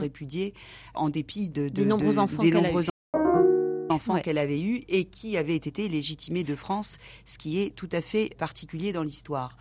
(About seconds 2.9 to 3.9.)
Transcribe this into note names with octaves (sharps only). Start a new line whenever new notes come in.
D#4
F4
D#3 A#3 F#4